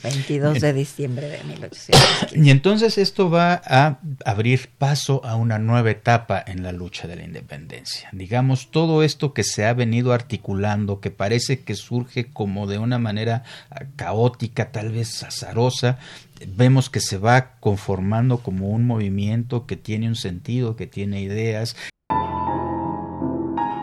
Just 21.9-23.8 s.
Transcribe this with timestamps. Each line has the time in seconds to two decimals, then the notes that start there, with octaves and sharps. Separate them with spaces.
22.10 F1 A5 B5
22.47 F2 C3 E3 G#5 A#5
22.85 F1
23.20 F2 C3 E3
23.57 G#5 A#5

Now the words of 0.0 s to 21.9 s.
22 de diciembre de 1815. Y entonces esto va a abrir paso a una nueva etapa en la lucha de la independencia. Digamos, todo esto que se ha venido articulando, que parece que surge como de una manera caótica, tal vez azarosa, vemos que se va conformando como un movimiento que tiene un sentido, que tiene ideas,